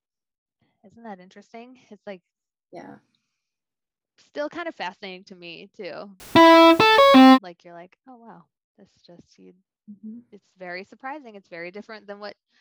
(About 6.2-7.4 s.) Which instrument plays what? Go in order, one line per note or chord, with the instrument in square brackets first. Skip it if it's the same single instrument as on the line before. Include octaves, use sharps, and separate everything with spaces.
[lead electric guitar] E4
A4
C#5
C4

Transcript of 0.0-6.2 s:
Isn't that interesting? It's like, yeah, still kind of fascinating to me too.